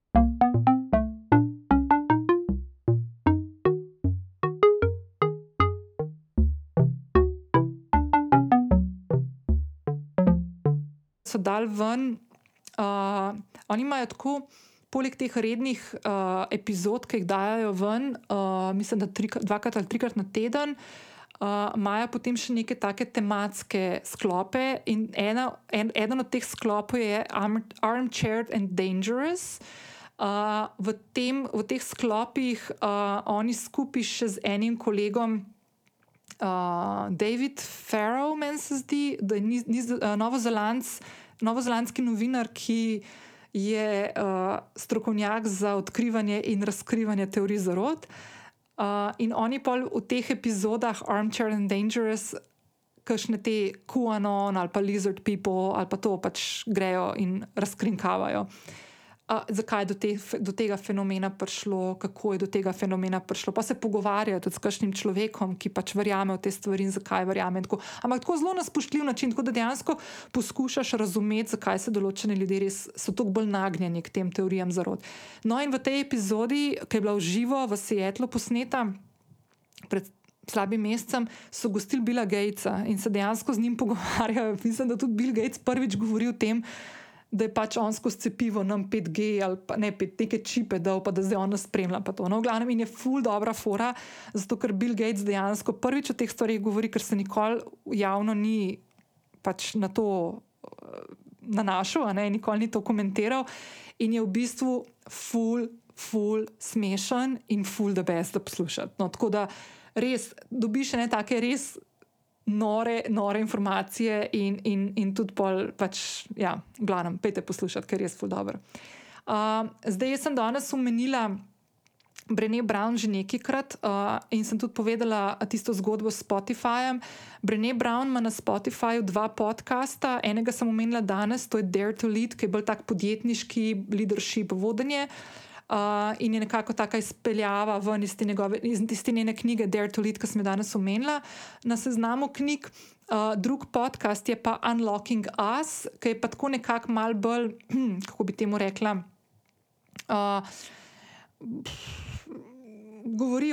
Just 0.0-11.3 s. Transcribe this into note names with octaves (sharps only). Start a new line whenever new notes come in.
C2 A#3
B3
A#2
C4
C2 A3
A#2 D4
C2 C#4
D4
A#2 D#4
F4
C2
A#2
F#2 D#4
D#3 F#4
F#2
D#3 F#4
G#4
F#2 A#4
D#3 G#4
F#2 G#4
D#3
D2
C3 E3
D2 F#4
C3 E3 E4
D2 D4
D4
C3 E3 C#4
B3
D2 F#3
C3 E3
D2
D3
F#3
D2 F3
D3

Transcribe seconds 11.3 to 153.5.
so dal ven, uh, oni imajo tako, poleg teh rednih uh, epizod, ki jih dajo ven, uh, mislim, da trikrat, dvakrat ali trikrat na teden. Uh, imajo potem še neke take tematske sklope, in ena, en, eden od teh sklopov je Armchair and Dangerous. Uh, v, tem, v teh sklopih uh, oni skupaj še z enim kolegom, uh, David Farrow, meni se zdi, da je niz, niz, uh, novozelandski novinar, ki je uh, strokovnjak za odkrivanje in razkrivanje teorij zarod. Uh, in oni pa v teh epizodah Armchair and Dangerous, kakšne te QAnon ali pa Lizard People ali pa to pač grejo in razkrinkavajo. Uh, zakaj je do, te, do tega fenomena prišlo, kako je do tega fenomena prišlo. Pa se pogovarjajo tudi s kakšnim človekom, ki pač verjame v te stvari in zakaj verjame. Tako. Ampak tako zelo na spoštljiv način, tako da dejansko poskušaš razumeti, zakaj se določeni ljudje res so tako bolj nagnjeni k tem teorijam zarod. No, in v tej epizodi, ki je bila v živo v Seattlu posneta, pred slabim mesecem, so gostili Billa Gatesa in se dejansko z njim pogovarjajo. Mislim, da tudi Bill Gates prvič govori o tem, da je pač on skozi cepivo nam 5G ali pa ne 5, neke čipe, da pa da zdaj on nas spremlja. No, v glavnem in je full dobra fora, zato ker Bill Gates dejansko prvič o teh stvarih govori, ker se nikoli javno ni pač na to eh, nanašal, ne, nikoli ni to komentiral in je v bistvu full, full smešen in full the best da poslušati. No, tako da res dobiš ne take res nore, nore informacije in, in, in tudi pol, pač, ja, glavno, pejte poslušati, ker je res ful dobro. Uh, zdaj, jaz sem danes omenila Brené Brown že nekajkrat uh, in sem tudi povedala tisto zgodbo s Spotifyjem. Brené Brown ima na Spotifyju dva podcasta, enega sem omenila danes, to je Dare to Lead, ki je bolj tak podjetniški leadership vodenje. Uh, in je nekako tako izpeljava ven iz te, njegove, iz te njene knjige Dare to Lead, ki sem jo danes omenila. Na seznamu knjig, uh, drug podcast je pa Unlocking Us, ki je pa tako nekako mal bolj, kako bi temu rekla. Uh, Govori